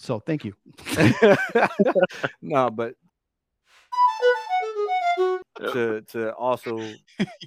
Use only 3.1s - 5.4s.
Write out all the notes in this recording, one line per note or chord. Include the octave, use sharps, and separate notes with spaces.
B5
A5
B4
A5
F#5
A4
G#4
F#5
F5
F#4